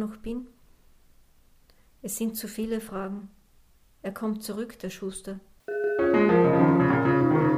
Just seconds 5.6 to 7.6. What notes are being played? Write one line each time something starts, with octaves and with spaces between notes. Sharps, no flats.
G#4
G#4
C#4 F4
G#3 A#3
F3 A#4
C#3 D#5
F3
D#3 C#4
F3
C#3 F4
A#2 C#4
C#3 F4
C#3 D#4
D#3
D#4
C#3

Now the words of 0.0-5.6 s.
noch bin? Es sind zu viele Fragen. Er kommt zurück, der Schuster,